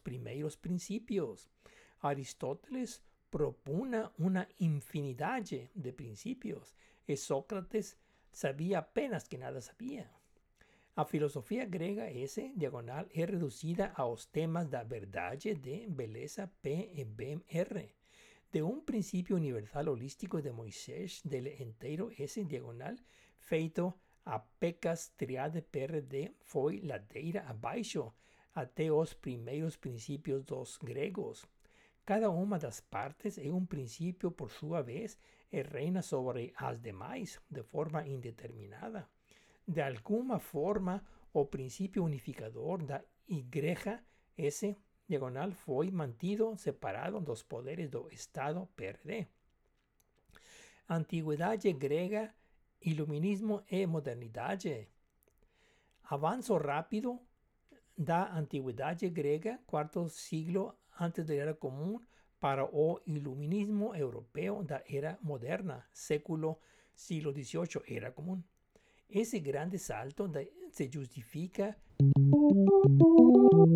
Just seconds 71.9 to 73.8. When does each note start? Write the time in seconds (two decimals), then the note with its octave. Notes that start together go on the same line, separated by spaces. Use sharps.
72.00 C#3
72.16 C#3
72.33 D4
72.50 G3
72.67 G4
72.84 C#3
73.00 E4
73.18 B3
73.35 G4
73.52 E3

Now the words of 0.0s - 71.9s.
primeiros principios. Aristóteles propuna una infinidad de principios y Sócrates sabía apenas que nada sabía. A filosofía grega S diagonal es reducida a los temas da verdade de beleza P y R. De un principio universal holístico de Moisés del entero S diagonal feito a pecas triade PRD foi ladeira abaixo até os primeiros princípios dos gregos. Cada uma das partes é um princípio por sua vez e reina sobre as demais de forma indeterminada. De alguma forma, o princípio unificador da igreja, esse diagonal, foi mantido separado dos poderes do Estado PRD. Antiguidade grega Iluminismo e modernidade. Avanzo rápido da antiguidade grega, cuarto siglo antes da era comum, para o iluminismo europeu da era moderna, século siglo XVIII, era comum. Esse grande salto se justifica